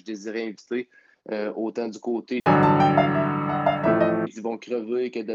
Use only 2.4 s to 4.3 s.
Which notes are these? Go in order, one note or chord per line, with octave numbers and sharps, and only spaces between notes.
A1 G2 D3 F#3 G#5
A5
G5
F5
E5
F#5
F5
A1 A2 F3 A3 E5
D#5